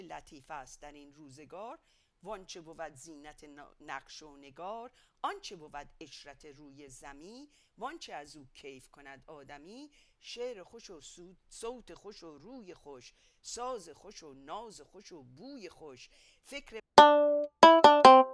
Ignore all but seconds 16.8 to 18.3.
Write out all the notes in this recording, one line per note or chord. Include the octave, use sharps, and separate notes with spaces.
D4
E4
D4
C4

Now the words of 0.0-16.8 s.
لطیف است در این روزگار وانچه بود زینت نقش و نگار آنچه بود اشرت روی زمی وانچه از او کیف کند آدمی. شعر خوش و صوت خوش و روی خوش ساز خوش و ناز خوش و بوی خوش. فکر